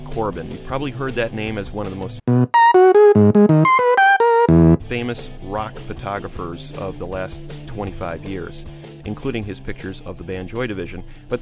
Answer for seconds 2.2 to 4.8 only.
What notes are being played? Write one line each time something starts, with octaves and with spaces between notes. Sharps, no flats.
B2
A#5
F#4
G#4
G#2
G#3
D#3
C6
B4
G5
A#4
E2